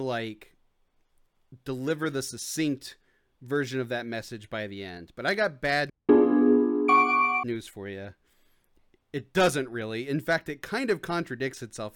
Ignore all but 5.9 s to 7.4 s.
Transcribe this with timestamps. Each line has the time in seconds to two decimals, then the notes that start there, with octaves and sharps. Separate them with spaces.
6.09 B3 D4 F4 G#4
6.88 F#5 C#6 D6 D7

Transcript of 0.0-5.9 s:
like deliver the succinct version of that message by the end. But i got bad